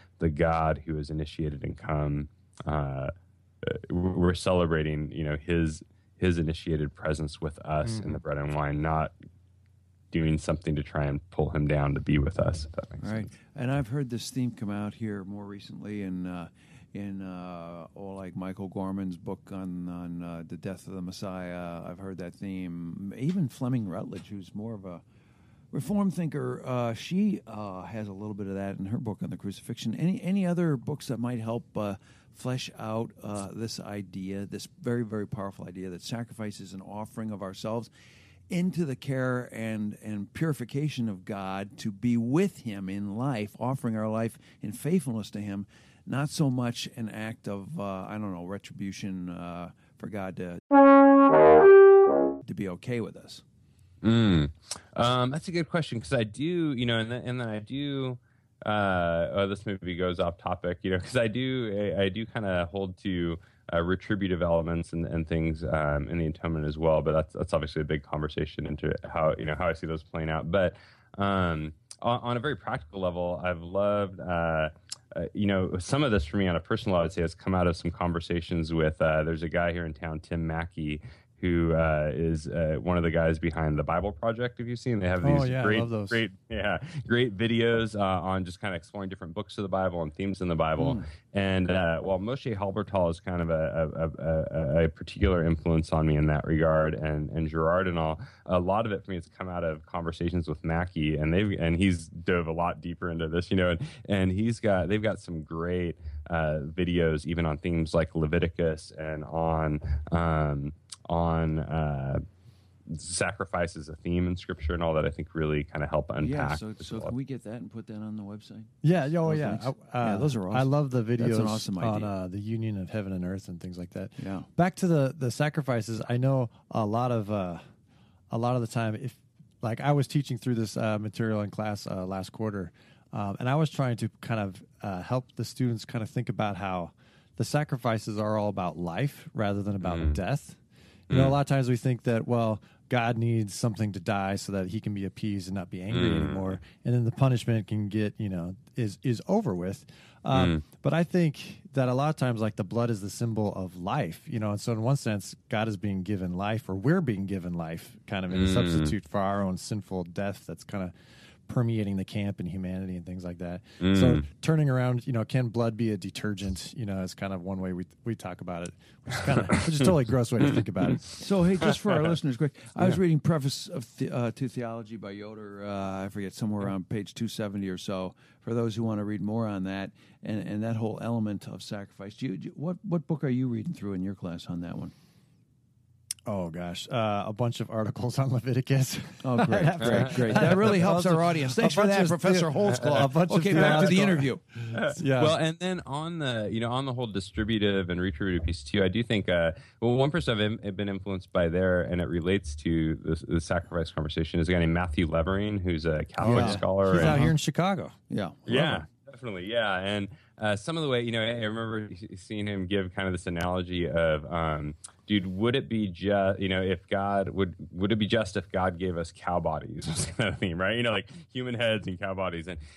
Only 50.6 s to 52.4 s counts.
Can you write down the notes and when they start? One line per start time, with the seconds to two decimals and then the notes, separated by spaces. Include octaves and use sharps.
50.73 C#4
51.29 D#2
51.61 G4
52.07 C#2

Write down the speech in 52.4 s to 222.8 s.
to be okay with us? Mm. Um, that's a good question because I do, you know, and then, and then I do. Uh, oh, this maybe goes off topic, you know, because I do, I, I do kind of hold to uh, retributive elements and, and things um, in the atonement as well. But that's that's obviously a big conversation into how you know how I see those playing out. But um, on, on, a very practical level, I've loved. Uh, uh, you know, some of this for me on a personal level, I would say has come out of some conversations with. Uh, there's a guy here in town, Tim Mackie, who uh, is uh, one of the guys behind the Bible Project. Have you seen? They have these oh, yeah, great, great, yeah, great videos uh, on just kind of exploring different books of the Bible and themes in the Bible. Mm. And uh, while Moshe Halbertal is kind of a, a, a, a, particular influence on me in that regard, and and Girard and all, a lot of it for me has come out of conversations with Mackie, and they've and he's dove a lot deeper into this, you know, and, and he's got they've got some great uh, videos even on themes like Leviticus and on. Um, on uh, sacrifice as a theme in scripture and all that I think really kind of help unpack. Yeah, so, so can we get that and put that on the website? Yeah, oh yeah, uh, yeah, those are awesome. I love the videos awesome on uh, the union of heaven and earth and things like that. Yeah. Back to the the sacrifices. I know a lot of uh, a lot of the time if like I was teaching through this uh, material in class uh, last quarter, um, and I was trying to kind of uh, help the students kind of think about how the sacrifices are all about life rather than about mm. death you know, a mm. lot of times we think that, well, God needs something to die so that he can be appeased and not be angry mm. anymore, and then the punishment can get, you know, is is over with. Um, mm. But I think that a lot of times, like the blood is the symbol of life, you know, and so in one sense, God is being given life, or we're being given life, kind of in mm. a substitute for our own sinful death. That's kind of permeating the camp and humanity and things like that. Mm. So turning around, you know, can blood be a detergent? You know, is kind of one way we we talk about it, which is kind of which is totally gross way to think about it. So hey, just for our listeners, quick, I yeah. was reading preface of the, uh, to theology by Yoder. Uh, I forget somewhere around page two seventy or so. For those who want to read more on that and and that whole element of sacrifice, do you, do what what book are you reading through in your class on that one? Oh gosh, uh, a bunch of articles on Leviticus. Oh, great, great, great. That really helps our audience. Thanks for that, Professor Holsclaw. a bunch of okay, back to the interview. yeah. Well, and then on the you know on the whole distributive and retributive piece too, I do think uh, well one person I've been influenced by there, and it relates to the, the sacrifice conversation is a guy named Matthew Levering, who's a Catholic Yeah. scholar. He's and- out here in Chicago. Yeah, Yeah, definitely. Yeah, and uh, some of the way you know, I I remember seeing him give kind of this analogy of, um, dude, would it be just you know if God would would it be just if God gave us cow bodies? Was kind of theme, right? You know, like human heads and cow bodies, and